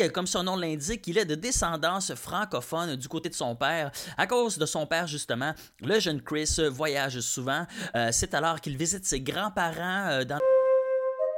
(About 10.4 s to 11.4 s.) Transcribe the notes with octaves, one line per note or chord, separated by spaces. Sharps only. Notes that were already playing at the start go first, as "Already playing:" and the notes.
Already playing: C5
D#5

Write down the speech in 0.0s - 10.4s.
euh, comme son nom l'indique, il est de descendance francophone du côté de son père. À cause de son père, justement, le jeune Chris voyage souvent. Euh, C'est alors qu'il visite ses grands-parents euh, dans